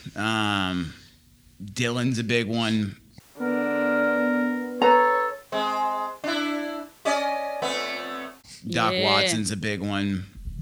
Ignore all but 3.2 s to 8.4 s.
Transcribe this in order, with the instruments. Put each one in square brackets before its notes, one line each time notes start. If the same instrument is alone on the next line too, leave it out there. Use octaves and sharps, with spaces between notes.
[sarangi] D3 [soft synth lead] B3 [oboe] A#4
[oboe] A4 [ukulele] B4 A#5 [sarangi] C#5
[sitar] G#3 C4
D4 E4
C#4 D5 D#5
F2 A3 B3